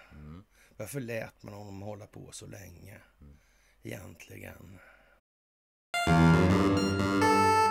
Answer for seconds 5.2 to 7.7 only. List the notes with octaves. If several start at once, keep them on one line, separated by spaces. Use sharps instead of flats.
F5
E2
F#2
G2
F6
G2
A4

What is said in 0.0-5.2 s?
Mm. Varför lät man honom hålla på så länge? Mm. Egentligen.